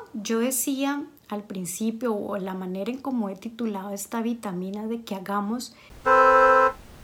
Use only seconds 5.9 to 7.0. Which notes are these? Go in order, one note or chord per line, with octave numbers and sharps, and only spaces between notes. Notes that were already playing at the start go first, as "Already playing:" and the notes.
C4 A4 B4 C5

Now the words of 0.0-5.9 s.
yo decía al principio o la manera en cómo he titulado esta vitamina de que hagamos